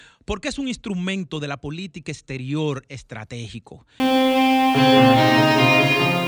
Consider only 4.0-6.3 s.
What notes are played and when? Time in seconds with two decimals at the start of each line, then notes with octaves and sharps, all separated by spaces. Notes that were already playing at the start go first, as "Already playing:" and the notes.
Already playing: C4
4.33 C4
4.75 C#3 C4
4.96 A#2
5.16 C3 D#4
5.37 C#3
5.57 C3 F4
5.78 C#3
5.99 F3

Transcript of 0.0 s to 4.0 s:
Porque es un instrumento de la política exterior estratégico.